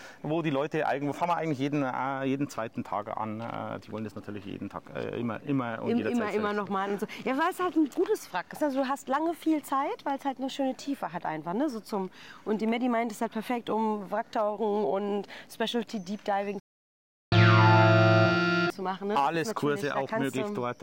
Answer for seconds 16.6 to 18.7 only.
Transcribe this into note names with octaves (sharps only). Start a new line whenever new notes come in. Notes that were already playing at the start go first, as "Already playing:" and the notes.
A2 F3 E4 F4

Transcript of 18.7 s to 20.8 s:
zu machen. Ne? Alles Kurse auch möglich dort.